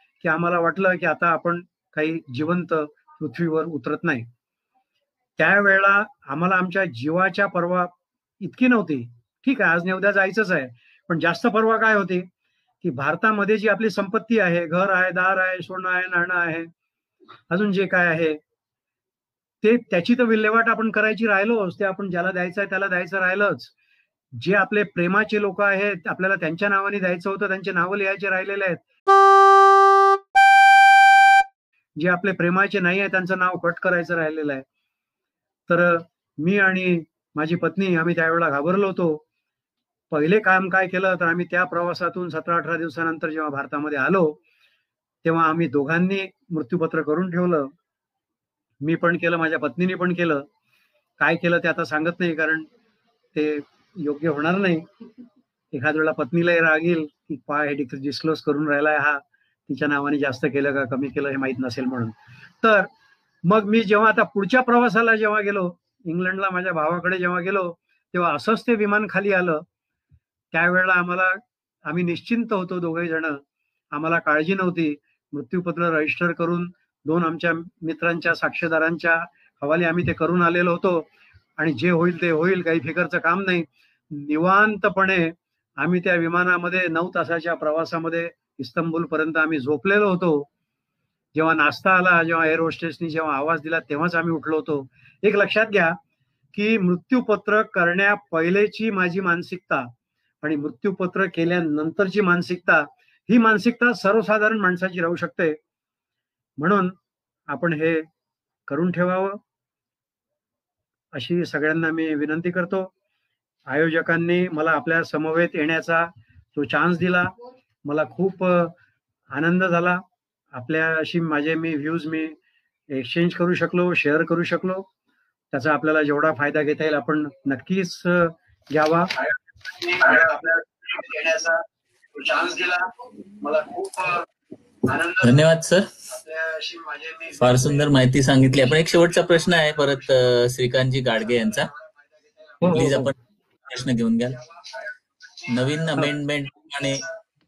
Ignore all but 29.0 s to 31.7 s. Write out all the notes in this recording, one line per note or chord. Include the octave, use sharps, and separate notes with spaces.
G4
G5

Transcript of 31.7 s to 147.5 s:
जे आपले प्रेमाचे नाही आहे त्यांचं नाव कट करायचं राहिलेलं आहे. तर मी आणि माझी पत्नी आम्ही त्यावेळेला घाबरलो होतो. पहिले काम काय केलं तर आम्ही त्या प्रवासातून सतरा अठरा दिवसानंतर जेव्हा भारतामध्ये आलो तेव्हा आम्ही दोघांनी मृत्यूपत्र करून ठेवलं. मी पण केलं माझ्या पत्नीने पण केलं. काय केलं ते आता सांगत नाही कारण ते योग्य होणार नाही. एखाद वेळा पत्नीलाही राग येईल की पा हे डिस्क्लोज करून राहिलाय हा. तिच्या नावाने जास्त केलं का कमी केलं हे माहीत नसेल म्हणून. तर मग मी जेव्हा आता पुढच्या प्रवासाला जेव्हा गेलो इंग्लंडला माझ्या भावाकडे जेव्हा गेलो तेव्हा असंच ते विमान खाली आलं. त्यावेळेला आम्हाला आम्ही निश्चिंत होतो दोघे जण. आम्हाला काळजी नव्हती. मृत्यूपत्र रजिस्टर करून दोन आमच्या मित्रांच्या साक्षीदारांच्या हवाले आम्ही ते करून आलेलो होतो. आणि जे होईल ते होईल काही फिकरचं काम नाही. निवांतपणे आम्ही त्या विमानामध्ये नऊ तासाच्या प्रवासामध्ये इस्तंबूल पर्यंत आम्ही झोपलेलो होतो. जेव्हा नाश्ता आला जेव्हा एअर होस्टेसनी जेव्हा आवाज दिला तेव्हाच आम्ही उठलो होतो. एक लक्षात घ्या की मृत्यूपत्र करण्या पहिलेची माझी मानसिकता आणि मृत्यूपत्र केल्यानंतरची मानसिकता ही मानसिकता सर्वसाधारण माणसाची राहू शकते. म्हणून आपण हे करून ठेवावं. अशी सगळ्यांना मी विनंती करतो. आयोजकांनी मला आपल्या समवेत येण्याचा तो चान्स दिला मला खूप आनंद झाला. आपल्याशी माझे मी व्ह्यूज मी एक्सचेंज करू शकलो शेअर करू शकलो. त्याचा आपल्याला जेवढा फायदा घेता येईल आपण नक्कीच घ्यावा. चान्स दिला मला खूप धन्यवाद सर फार सुंदर माहिती सांगितली. आपण एक शेवटचा प्रश्न आहे परत श्रीकांतजी गाडगे यांचा. प्लीज आपण प्रश्न घेऊन घ्याल. नवीन अमेंडमेंट आणि